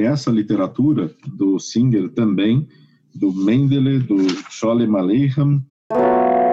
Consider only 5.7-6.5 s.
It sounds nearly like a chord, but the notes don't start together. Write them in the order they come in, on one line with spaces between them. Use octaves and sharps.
A3 B3 F#3 F4